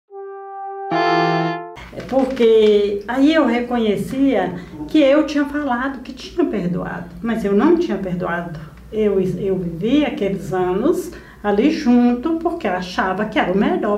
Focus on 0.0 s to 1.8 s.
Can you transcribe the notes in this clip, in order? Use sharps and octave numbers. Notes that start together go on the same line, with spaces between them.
G4
E3 F4 A4